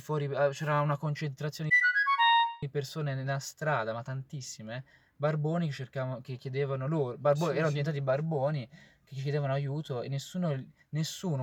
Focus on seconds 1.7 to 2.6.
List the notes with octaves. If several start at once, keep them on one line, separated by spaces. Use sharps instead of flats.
B6
F#6
G#6
C#6
A#5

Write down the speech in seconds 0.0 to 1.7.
fuori, eh, c'era una concentrazione